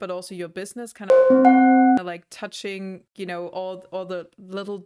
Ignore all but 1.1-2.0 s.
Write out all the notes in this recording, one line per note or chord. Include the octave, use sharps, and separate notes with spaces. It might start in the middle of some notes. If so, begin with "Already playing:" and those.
Already playing: C5
C4
F#5
C4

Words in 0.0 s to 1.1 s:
but also your business, kind